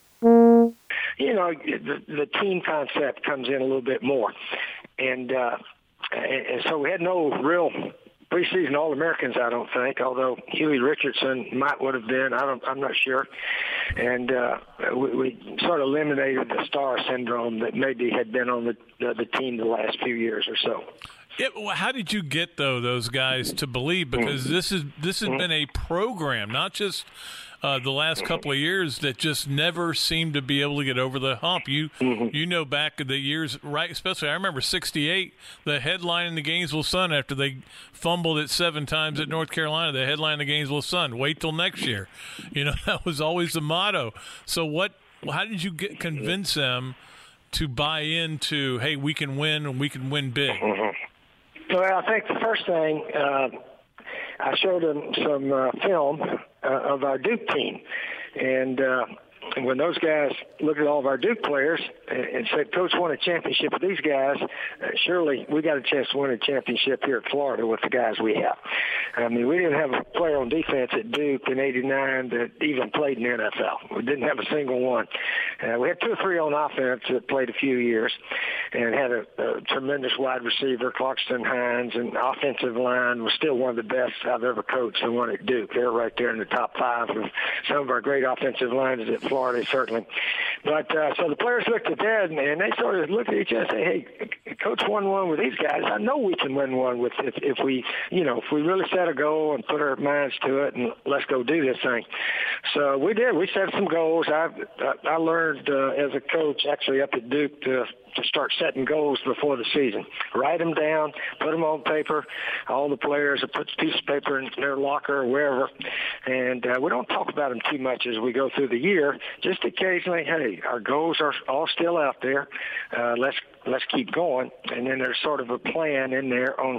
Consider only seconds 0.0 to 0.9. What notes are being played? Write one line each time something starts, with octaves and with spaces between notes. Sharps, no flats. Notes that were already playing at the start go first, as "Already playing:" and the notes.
A#3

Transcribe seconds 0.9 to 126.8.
you know, the, the team concept comes in a little bit more. And, uh, and, and so we had no real preseason All Americans. I don't think, although Huey Richardson might would have been. I don't. I'm not sure. And uh, we, we sort of eliminated the star syndrome that maybe had been on the the, the team the last few years or so. Yeah, well, how did you get though those guys to believe? Because this is this has been a program, not just uh, the last couple of years that just never seemed to be able to get over the hump. You mm-hmm. you know back in the years, right? Especially I remember '68, the headline in the Gainesville Sun after they fumbled it seven times at North Carolina. The headline in the Gainesville Sun: "Wait till next year." You know that was always the motto. So what? How did you get convince them to buy into? Hey, we can win and we can win big. Mm-hmm. Well, I think the first thing. Uh, I showed them some uh, film uh, of our Duke team, and uh, and when those guys looked at all of our Duke players and said, Coach won a championship with these guys, uh, surely we got a chance to win a championship here at Florida with the guys we have. I mean, we didn't have a player on defense at Duke in 89 that even played in the NFL. We didn't have a single one. Uh, we had two or three on offense that played a few years and had a, a tremendous wide receiver, Clarkston Hines, and offensive line was still one of the best I've ever coached and won at Duke. They're right there in the top five of some of our great offensive lines at Florida Florida, certainly. But uh, so the players looked at that and, they sort of looked at each other and say, "Hey, coach won one with these guys. I know we can win one with if, if we, you know, if we really set a goal and put our minds to it and let's go do this thing." So we did. We set some goals. I I learned uh, as a coach actually up at Duke to to start setting goals before the season. Write them down, put them on paper. All the players put a piece of paper in their locker or wherever, and uh, we don't talk about them too much as we go through the year. Just occasionally, hey, our goals are all still out there. Uh, let's let's keep going, and then there's sort of a plan in there on